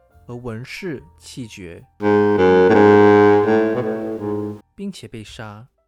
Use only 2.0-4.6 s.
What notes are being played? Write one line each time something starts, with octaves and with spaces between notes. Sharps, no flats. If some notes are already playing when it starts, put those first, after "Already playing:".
G#2
F#2
A2
G#2
A2
B2
A2
G#2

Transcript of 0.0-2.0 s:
和文士弃绝，